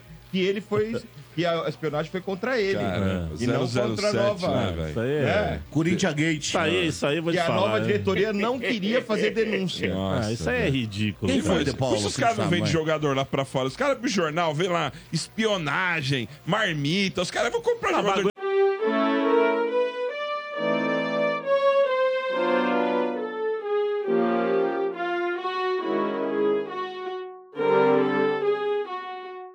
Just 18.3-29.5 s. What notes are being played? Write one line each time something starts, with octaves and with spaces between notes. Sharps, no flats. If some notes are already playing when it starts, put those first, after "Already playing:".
G4
A3 C#4 E4 A4
A#4
B4
D5
E3 A3 C4 D#4 D5
C#5
C5
F#3 B3 D4 F4
B4
A4
G#4
F3 A#3 C#4 G4
F4
F#4
D#3 G#3 C#4 E4 F#4
G#4
F#4
D3 G3 C4 A#4
A4
G#4
F#4